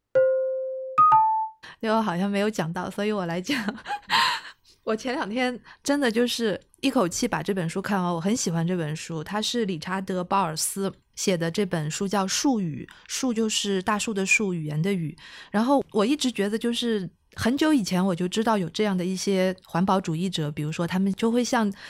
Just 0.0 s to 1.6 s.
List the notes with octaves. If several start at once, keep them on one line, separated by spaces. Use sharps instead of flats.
C5
D#6
A5